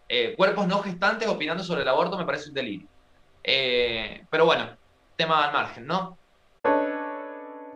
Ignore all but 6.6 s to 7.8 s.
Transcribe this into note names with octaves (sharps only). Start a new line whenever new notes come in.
C#4 D4 A4 B4 C#5 D#5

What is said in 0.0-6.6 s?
cuerpos no gestantes opinando sobre el aborto me parece un delirio. pero bueno, tema al margen, ¿no?